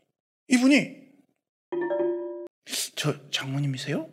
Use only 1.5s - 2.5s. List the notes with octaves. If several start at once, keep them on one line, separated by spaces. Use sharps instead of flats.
F4
E4
D5
F4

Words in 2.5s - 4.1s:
저 장모님이세요?